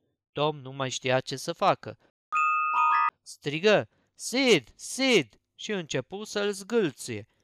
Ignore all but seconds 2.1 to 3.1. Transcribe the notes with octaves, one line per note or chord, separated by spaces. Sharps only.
D#6 F6 D#7 E7
A#5 B5 C#6 D#6 D#7
C6 D6 G#6 A6 B6